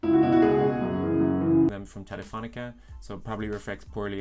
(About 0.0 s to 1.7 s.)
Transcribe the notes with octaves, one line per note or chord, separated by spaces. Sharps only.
C#2 E4
F#4
B2 E4
F#4
C#2 G#4
B2
F#2
C#3 E3
F#2
C#3 E3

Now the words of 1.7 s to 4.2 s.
them from Telefonica. So it probably reflects poorly